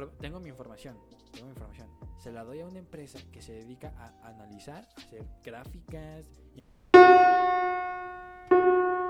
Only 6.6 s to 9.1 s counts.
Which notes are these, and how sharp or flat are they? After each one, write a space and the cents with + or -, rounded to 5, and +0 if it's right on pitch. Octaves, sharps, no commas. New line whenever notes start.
F#4 -35
F#4 -30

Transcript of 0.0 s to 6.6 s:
tengo mi información. Tengo mi información. Se la doy a una empresa que se dedica a analizar, a hacer gráficas y,